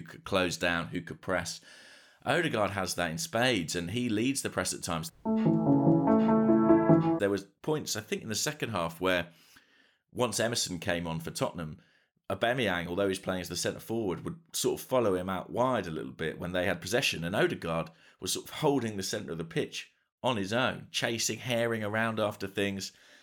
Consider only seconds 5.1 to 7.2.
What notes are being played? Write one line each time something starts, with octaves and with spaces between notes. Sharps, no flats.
A3
E3
C#3
E3
A3
A3
E4
E4
E3